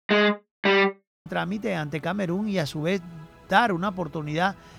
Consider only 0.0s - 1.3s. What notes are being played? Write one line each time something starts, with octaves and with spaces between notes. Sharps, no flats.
G#3
G3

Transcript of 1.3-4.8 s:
trámite ante Camerún y a su vez dar una oportunidad